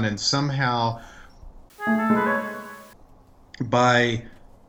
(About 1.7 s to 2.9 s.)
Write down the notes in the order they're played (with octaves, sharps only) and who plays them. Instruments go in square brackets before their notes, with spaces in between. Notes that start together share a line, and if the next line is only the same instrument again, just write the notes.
[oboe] G#4
[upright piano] A3
[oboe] A4
[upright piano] G#3
[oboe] B4
C#5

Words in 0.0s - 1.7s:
And somehow,